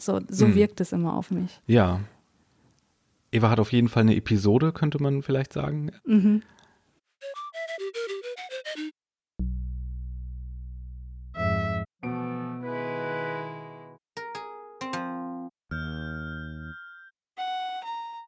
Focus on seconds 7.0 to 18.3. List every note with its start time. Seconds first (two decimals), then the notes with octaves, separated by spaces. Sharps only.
7.22 C#5
7.35 D6
7.53 E5
7.68 E5
7.79 G4
7.94 A#4
8.08 G4
8.23 B4
8.37 F#5
8.50 C5
8.65 D#5
8.76 D#4
9.39 B1
11.36 F2 G#2 E5
12.03 B2 E3 F3 A3 B3 D7
12.63 D#3 G#3 E4 B4
14.17 A#4
14.35 G#4
14.81 C4
14.93 F3
15.71 D#2 F6 G6
17.37 F#5
17.84 A#5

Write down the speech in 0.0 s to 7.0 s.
So, so mhm. wirkt es immer auf mich. Ja. Eva hat auf jeden Fall eine Episode, könnte man vielleicht sagen. Mhm